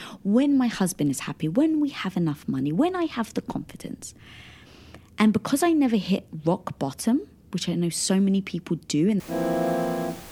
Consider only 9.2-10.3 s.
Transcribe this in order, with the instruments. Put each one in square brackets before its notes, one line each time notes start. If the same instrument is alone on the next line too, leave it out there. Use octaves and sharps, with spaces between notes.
[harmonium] E3 F3 A#3 C4 E4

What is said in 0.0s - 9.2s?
When my husband is happy, when we have enough money, when I have the confidence. And because I never hit rock bottom, which I know so many people do, and